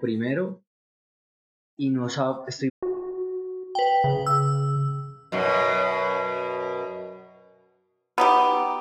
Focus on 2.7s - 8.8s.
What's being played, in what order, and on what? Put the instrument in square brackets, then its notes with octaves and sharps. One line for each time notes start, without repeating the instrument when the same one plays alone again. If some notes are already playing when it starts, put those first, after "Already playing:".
[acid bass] F#4
[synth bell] B4 G5
[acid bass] C#3
[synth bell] E6
[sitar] F#2 B2
[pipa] B3 D#4 G4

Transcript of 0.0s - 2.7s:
primero y no estoy